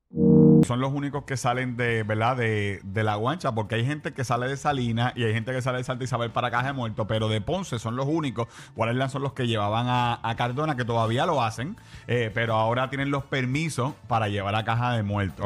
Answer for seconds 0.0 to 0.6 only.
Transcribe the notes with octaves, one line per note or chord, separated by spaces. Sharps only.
F#2 D#3 F#3 A#3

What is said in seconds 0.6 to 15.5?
son los únicos que salen de, ¿verdad? De, de la guancha, porque hay gente que sale de Salina y hay gente que sale de Santa Isabel para Caja de Muertos, pero de Ponce son los únicos. Waterland son los que llevaban a, a Cardona, que todavía lo hacen, pero ahora tienen los permisos para llevar a Caja de Muertos.